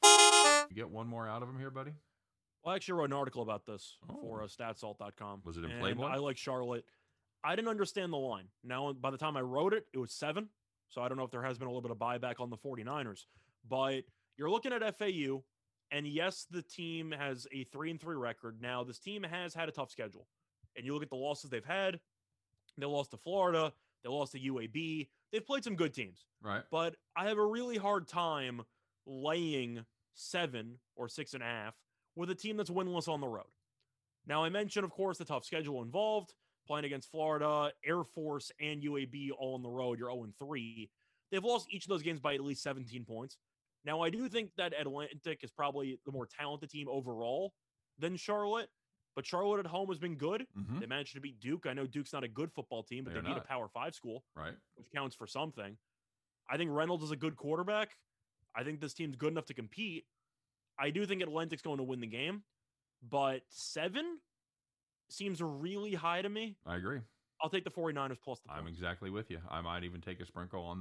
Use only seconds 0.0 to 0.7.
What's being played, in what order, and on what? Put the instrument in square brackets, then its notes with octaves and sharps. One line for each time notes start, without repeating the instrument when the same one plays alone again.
[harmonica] F4 G#4
F4 G#4
F4 G#4
D4